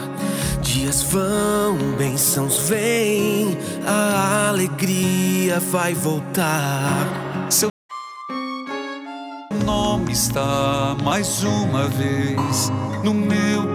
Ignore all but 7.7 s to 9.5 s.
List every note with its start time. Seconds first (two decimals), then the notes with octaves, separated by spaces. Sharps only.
7.90 C6 D6
8.30 C4 C#6
8.67 C#4 D4 G#4 C#5
9.05 F5 A5